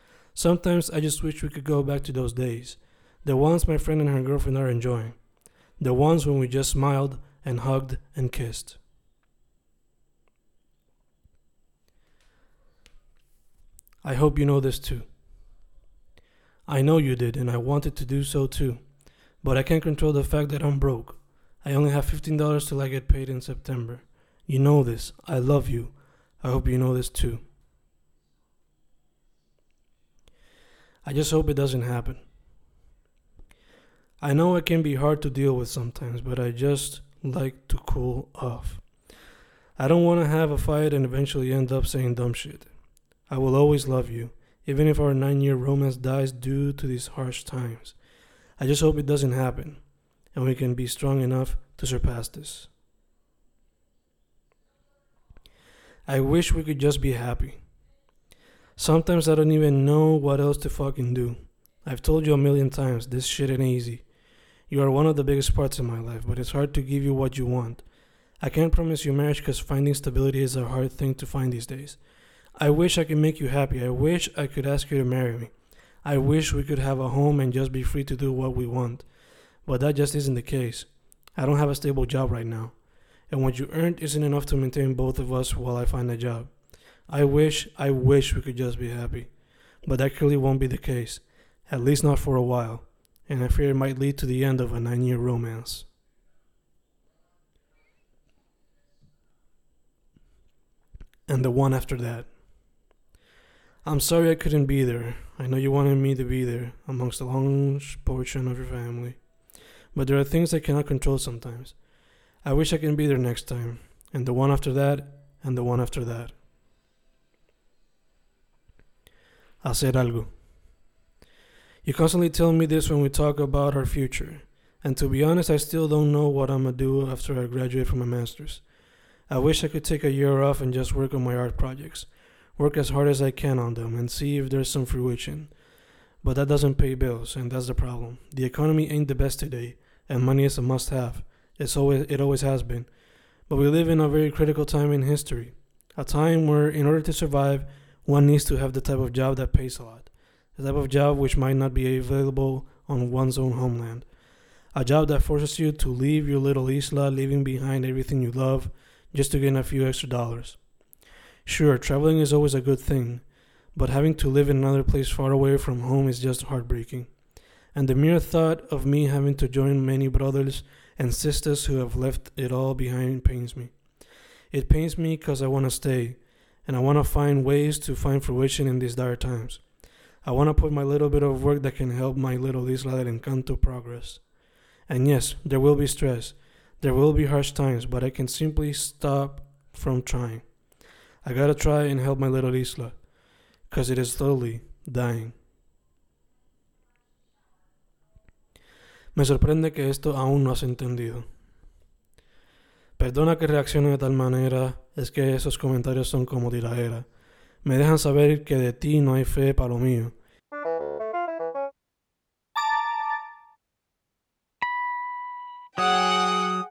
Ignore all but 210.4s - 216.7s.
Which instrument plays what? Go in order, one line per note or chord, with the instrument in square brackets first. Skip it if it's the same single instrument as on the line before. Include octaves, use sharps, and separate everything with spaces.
[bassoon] D4
E3
D2
A3
F4
E4
E3
C#4
[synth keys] A5 A#5 D6 A6
[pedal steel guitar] B5
[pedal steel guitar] F#3 [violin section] G#4 F#5 G5 [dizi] D#6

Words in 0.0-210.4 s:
Sometimes I just wish we could go back to those days, the ones my friend and her girlfriend are enjoying the ones when we just smiled and hugged and kissed. I hope you know this too. I know you did, and I wanted to do so too, but I can't control the fact that I'm broke. I only have $15 till I get paid in September. You know this. I love you. I hope you know this too. I just hope it doesn't happen. I know it can be hard to deal with sometimes, but I just like to cool off. I don't want to have a fight and eventually end up saying dumb shit. I will always love you, even if our nine year romance dies due to these harsh times. I just hope it doesn't happen, and we can be strong enough to surpass this. I wish we could just be happy. Sometimes I don't even know what else to fucking do. I've told you a million times this shit ain't easy. You are one of the biggest parts in my life, but it's hard to give you what you want. I can't promise you marriage because finding stability is a hard thing to find these days. I wish I could make you happy. I wish I could ask you to marry me. I wish we could have a home and just be free to do what we want. But that just isn't the case. I don't have a stable job right now. And what you earned isn't enough to maintain both of us while I find a job. I wish, I wish we could just be happy. But that clearly won't be the case. At least not for a while and I fear it might lead to the end of a nine year romance. And the one after that. I'm sorry I couldn't be there. I know you wanted me to be there amongst a large portion of your family. But there are things I cannot control sometimes. I wish I can be there next time, and the one after that, and the one after that. Hacer algo. You constantly tell me this when we talk about our future. And to be honest, I still don't know what I'm gonna do after I graduate from my master's. I wish I could take a year off and just work on my art projects, work as hard as I can on them, and see if there's some fruition. But that doesn't pay bills, and that's the problem. The economy ain't the best today, and money is a must have. It's always, it always has been. But we live in a very critical time in history, a time where, in order to survive, one needs to have the type of job that pays a lot, the type of job which might not be available on one's own homeland, a job that forces you to leave your little isla, leaving behind everything you love, just to gain a few extra dollars. Sure, traveling is always a good thing, but having to live in another place far away from home is just heartbreaking. And the mere thought of me having to join many brothers and sisters who have left it all behind pains me. It pains me because I want to stay, and I want to find ways to find fruition in these dire times. I want to put my little bit of work that can help my little Isla del Encanto progress. And yes, there will be stress, there will be harsh times, but I can simply stop from trying. I gotta try and help my little Isla, because it is slowly dying. Me sorprende que esto aún no has entendido. Perdona que reaccione de tal manera, es que esos comentarios son como tiraera. Me dejan saber que de ti no hay fe para lo mío,